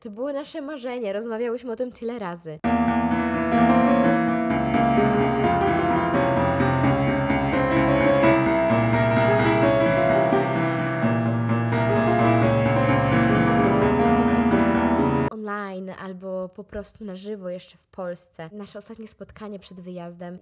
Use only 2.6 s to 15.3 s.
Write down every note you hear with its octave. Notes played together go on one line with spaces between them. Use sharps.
E2 A#3
E2
E3
E3
A#3
E2
C4
E2
C#4
E3 A#3
E3
C#2
C#2 A#3
C3 G#3
C#2 G#3
F2 F4
G4
E3
F4
F2
F4
C3 C#4
F2
C3
C#2 C#4
C3
C#2
C#2 C4
E4
C#2
C#4
C#2
C#4
C2 E4
C2
A#2
C2 A#4
A#4
C2
G#4
C2
E4
C2 C#4
E4
E3
F4
C2
G4
C3 G4
E3
E3
A#2
A#2
A#2
C2 A#4
G#4
A#2
F4
A#2
E4
C#2 C#4
C#2
C4
C#2
E3 A#3
G#3
E3
A#3
C#3
G3
E2 G#3
A#3
E2
A#3
E2
A#3
E3 G3
E2
C#3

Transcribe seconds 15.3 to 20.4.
Online albo po prostu na żywo jeszcze w Polsce. Nasze ostatnie spotkanie przed wyjazdem.